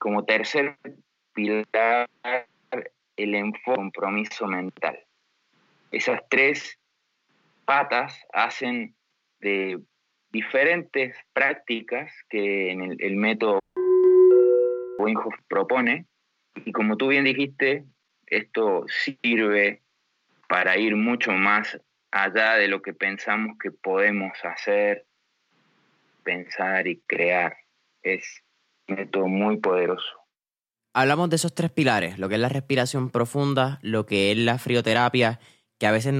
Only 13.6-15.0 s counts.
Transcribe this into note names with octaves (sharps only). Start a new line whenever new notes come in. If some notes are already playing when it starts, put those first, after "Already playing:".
F#4
F#4
B4